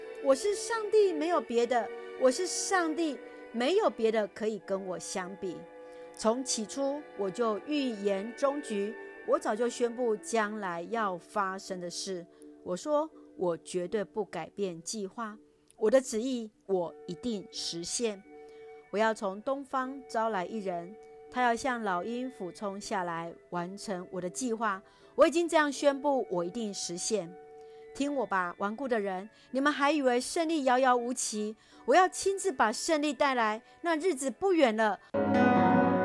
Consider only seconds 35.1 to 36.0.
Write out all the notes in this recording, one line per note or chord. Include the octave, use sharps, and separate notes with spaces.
G#2 C#4
B3
F#3 C#4
B3
C#4